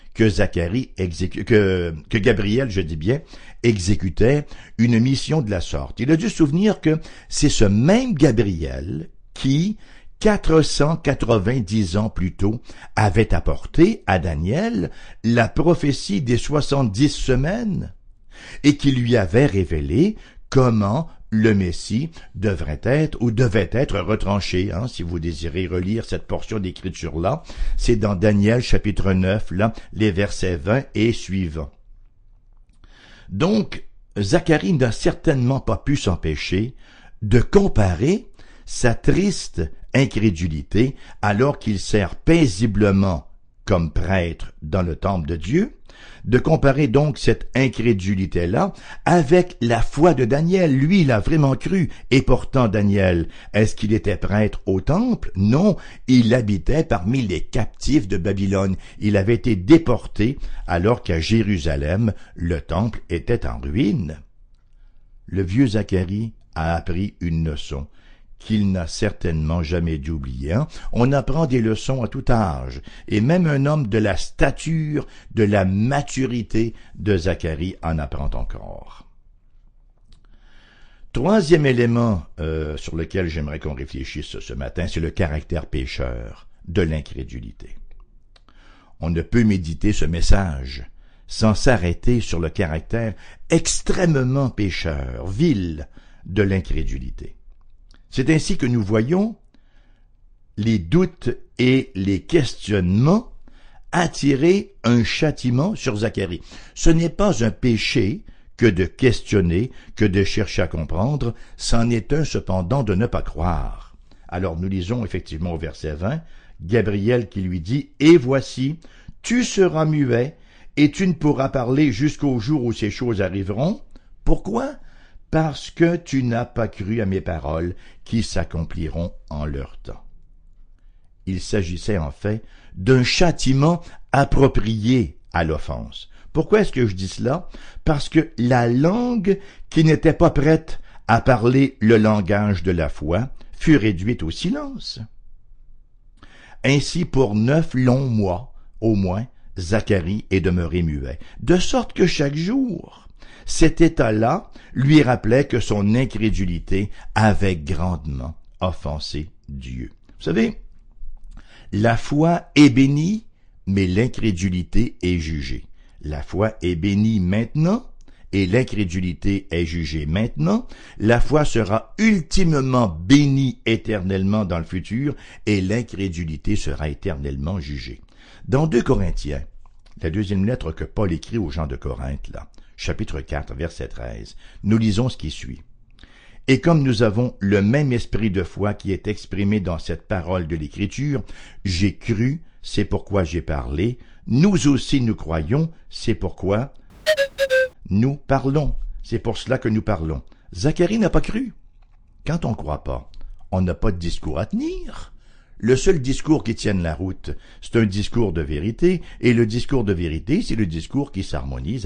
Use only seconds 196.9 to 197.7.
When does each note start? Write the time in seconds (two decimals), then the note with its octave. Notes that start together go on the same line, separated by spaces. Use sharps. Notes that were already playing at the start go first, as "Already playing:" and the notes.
197.07 D#5
197.17 C#5
197.39 C#5
197.50 C5